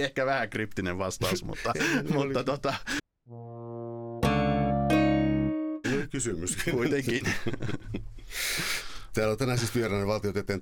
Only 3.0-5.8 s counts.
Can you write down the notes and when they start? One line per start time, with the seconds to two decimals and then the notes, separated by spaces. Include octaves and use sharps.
3.29 A#2
4.23 C#2 D3 C#5 D5 F5
4.90 D#4 C#5